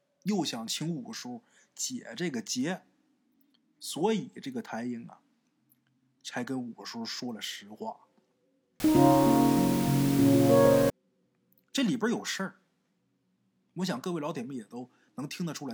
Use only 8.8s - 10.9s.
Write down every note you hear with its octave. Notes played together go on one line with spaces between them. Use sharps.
D#4
C#3 C#4 F4
A#3
F#3
C#3
A#2 C#4 F4
C#4 F4
A#3 A#4 C#5
C5 D#5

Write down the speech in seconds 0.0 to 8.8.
又想请五叔解这个结，所以这个谭英啊，才跟五叔说了实话。